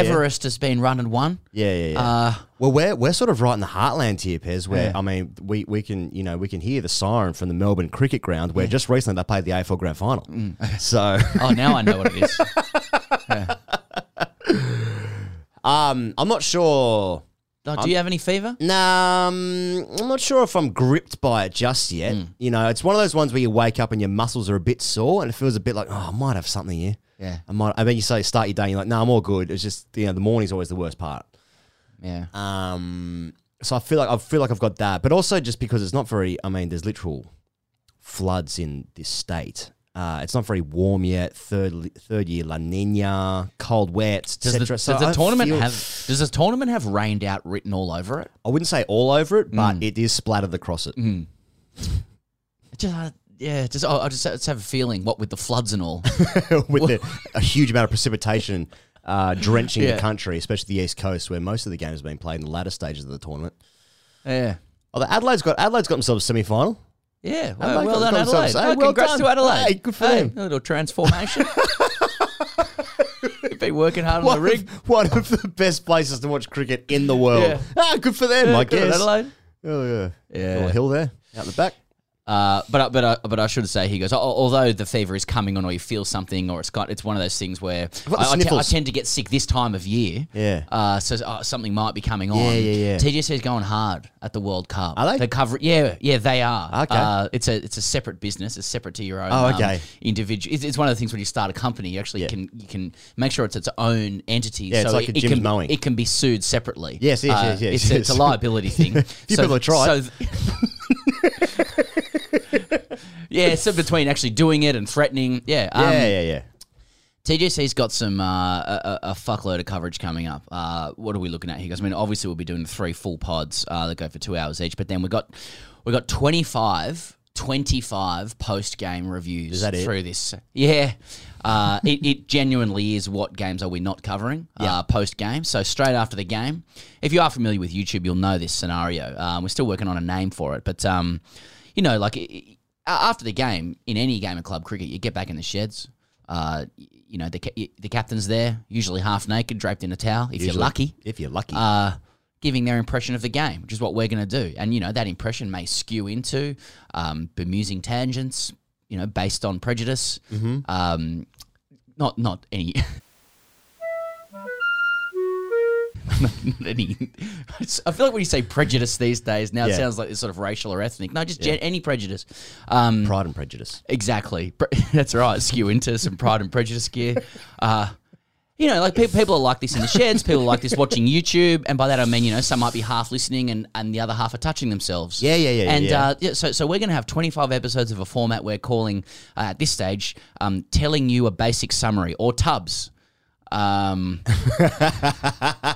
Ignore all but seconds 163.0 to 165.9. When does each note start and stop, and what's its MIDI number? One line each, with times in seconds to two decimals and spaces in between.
163.81 164.19 76
164.32 164.43 55
164.46 164.55 71
164.60 165.05 89
165.14 165.46 66
165.50 165.83 70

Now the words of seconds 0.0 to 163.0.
Everest has been run and won. Yeah, yeah, yeah. Uh, well, we're we're sort of right in the heartland here, Pez. Where Yeah. I mean, we, we can you know we can hear the siren from the Melbourne Cricket Ground, where just recently they played the AFL Grand Final. So, oh, now I know what it is. um, I'm not sure. Oh, do you have any fever? Nah, um, I'm not sure if I'm gripped by it just yet. Hmm. You know, it's one of those ones where you wake up and your muscles are a bit sore, and it feels a bit like, oh, I might have something here. Yeah. I might. I mean, you say start your day, and you're like, no, I'm all good. It's just you know, the morning's always the worst part. Yeah. Um, so I feel like I feel like I've got that, but also just because it's not very. I mean, there's literal floods in this state. Uh, it's not very warm yet. Third third year La Nina, cold wet, Does the, etc. does the tournament have does the tournament have rained out written all over it? I wouldn't say all over it, but Mm. it is splattered across it. It Just uh, yeah, just I I just, just have a feeling what with the floods and all. with the, a huge amount of precipitation uh, drenching Yeah. the country, especially the east coast, where most of the games have been played in the latter stages of the tournament. yeah. Although Adelaide's got Adelaide's got themselves a semi final. Yeah, well, Adelaide well got done, themselves- Adelaide. hey, Oh, well congrats done. to Adelaide. Hey, good for them. A little transformation. You've been working hard on One the rig. of, one of the best places to watch cricket in the world. Yeah. Ah, good for them, Yeah, I good on guess. Adelaide. Oh yeah, Yeah. Little hill there out the back. Uh, but I- but I, but I should say he goes. Although the fever is coming on, or you feel something, or it's got it's one of those things where I, I, te- I tend to get sick this time of year. Yeah. Uh, so uh, something might be coming on. Yeah, yeah, yeah. TGS is going hard at the World Cup. Are they? They cover. Yeah, yeah, they are. Okay. Uh, it's a it's a separate business. It's separate to your own. Oh, um, okay. individual. It's, it's one of the things when you start a company, you actually Yeah. can you can make sure it's its own entity. Yeah, it's like it, a it Jim's can mowing. it can be sued separately. Yes, yes, Uh, yes, yes, It's, yes. it's a liability thing. Few people have tried. So yeah, so between actually doing it and threatening, yeah, um, yeah, yeah, yeah. TGC's got some uh, a, a fuckload of coverage coming up. Uh, what are we looking at here? 'Cause, I mean, obviously we'll be doing three full pods uh, that go for two hours each, but then we got we got 25, 25 post game reviews Is that it? through this. Yeah, uh, it, it genuinely is. What games are we not covering uh, post game? So straight after the game, if you are familiar with YouTube, you'll know this scenario. Um, we're still working on a name for it, but um, you know, like. i- i- after the game, in any game of club cricket, you get back in the sheds. Uh, you know, the ca- the captain's there, usually half naked, draped in a towel, if you're lucky. If you're lucky. Uh, giving their impression of the game, which is what we're going to do. And, you know, that impression may skew into um, bemusing tangents, you know, based on prejudice. Um, not not any,